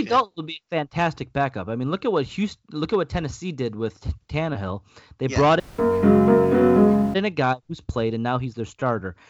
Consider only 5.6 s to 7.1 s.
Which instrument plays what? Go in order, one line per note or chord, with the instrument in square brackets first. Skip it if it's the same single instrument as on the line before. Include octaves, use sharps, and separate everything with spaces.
[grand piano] F#2 [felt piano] A#3
[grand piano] C#3 F#3 [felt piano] G#3
[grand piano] F#2 [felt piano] A#3
[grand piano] C#3 F#3 [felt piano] B3
[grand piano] C#3 [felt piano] G#3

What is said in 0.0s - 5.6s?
Barkley- Dalton would be a fantastic backup. I mean, look at what Houston, look at what Tennessee did with Tannehill. They Yeah. brought